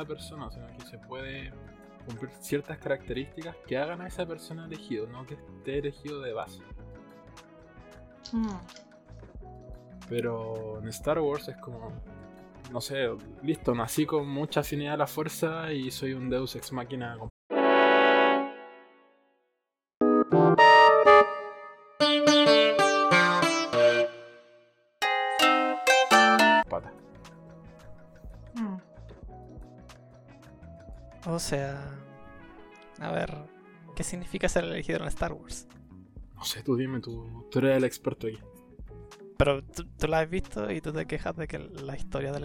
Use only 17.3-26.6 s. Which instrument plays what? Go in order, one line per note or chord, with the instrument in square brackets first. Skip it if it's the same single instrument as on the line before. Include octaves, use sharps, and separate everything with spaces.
[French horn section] G3 A3 C#4 E4 F#4 B4
[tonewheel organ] B3 D#4 G#4
[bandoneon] D3 [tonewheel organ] E3 F4 G4
[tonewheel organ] A4 D5 D#5 [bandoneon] A#5
[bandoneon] G#4 D5
[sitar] D4
D4
A3
G4
F3
E4
A#2
[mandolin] G#4 [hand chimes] C5 G5 A#6
[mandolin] C4 D#4 [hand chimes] F#5
[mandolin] C5 G5
[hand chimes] A3 F4 F#6 [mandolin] A4 D5 G5
[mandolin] D4 [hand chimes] E5 A#5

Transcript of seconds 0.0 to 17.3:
persona, sino que se puede cumplir ciertas características que hagan a esa persona elegido, no que esté elegido de base. Mm. Pero en Star Wars es como, no sé, listo, nací con mucha afinidad a la fuerza y soy un Deus ex máquina con